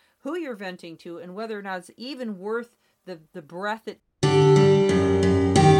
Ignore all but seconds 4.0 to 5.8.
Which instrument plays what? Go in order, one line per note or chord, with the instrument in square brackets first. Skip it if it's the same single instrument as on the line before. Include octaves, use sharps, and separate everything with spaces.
[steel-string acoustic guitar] D3 G4
G3
F#2
F#2
D#3 G4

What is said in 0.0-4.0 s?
who you're venting to, and whether or not it's even worth the, the breath it